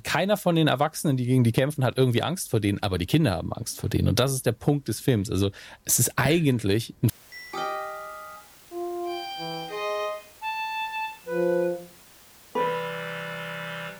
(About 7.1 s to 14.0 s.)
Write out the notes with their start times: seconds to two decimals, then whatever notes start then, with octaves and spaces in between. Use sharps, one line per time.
7.32 B6
7.53 G4 D#5 G#5 D#6 F6
8.72 F4
9.05 G5
9.38 E3
9.70 G#4 D#5 C6
10.42 A5
11.26 F3 B4
12.55 C3 E3 G3 B4